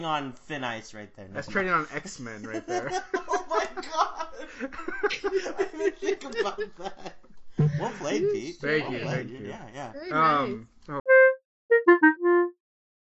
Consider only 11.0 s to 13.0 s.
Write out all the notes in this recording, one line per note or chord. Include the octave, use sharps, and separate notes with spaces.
C5
A#4
F4
D#4
F4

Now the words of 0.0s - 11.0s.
on thin ice right there. That's Never training on X Men right there. oh my god! I didn't think about that. Well played, Pete. Thank Well you, played, thank you. Yeah, yeah, Very nice. um, oh